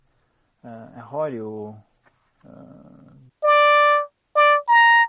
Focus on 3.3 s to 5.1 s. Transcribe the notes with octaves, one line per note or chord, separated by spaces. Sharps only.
D5
D5
A#5